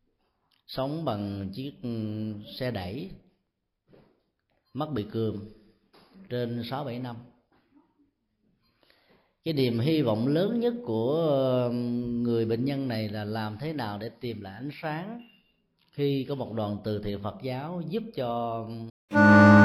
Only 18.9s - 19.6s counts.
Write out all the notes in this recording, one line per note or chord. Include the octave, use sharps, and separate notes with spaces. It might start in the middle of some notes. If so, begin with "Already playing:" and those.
G#2 D4